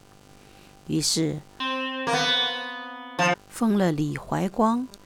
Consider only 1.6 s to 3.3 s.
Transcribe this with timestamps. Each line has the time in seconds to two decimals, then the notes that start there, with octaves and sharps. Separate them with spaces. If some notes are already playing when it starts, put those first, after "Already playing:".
Already playing: C4
2.07 A#3
2.13 B3
3.19 F3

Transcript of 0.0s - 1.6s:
于是。